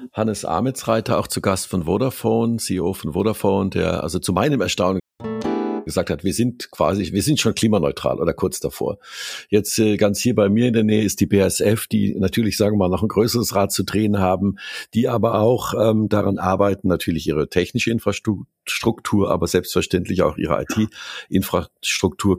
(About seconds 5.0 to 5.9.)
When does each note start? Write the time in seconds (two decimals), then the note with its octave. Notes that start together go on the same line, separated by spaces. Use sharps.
5.20 A#2 A3
5.44 A3 B3 D4 E4 G4 G#4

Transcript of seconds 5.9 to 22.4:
gesagt hat, wir sind quasi, wir sind schon klimaneutral oder kurz davor. Jetzt äh, ganz hier bei mir in der Nähe ist die BASF, die natürlich, sagen wir mal, noch ein größeres Rad zu drehen haben, die aber auch ähm, daran arbeiten, natürlich ihre technische Infrastruktur, aber selbstverständlich auch ihre IT-Infrastruktur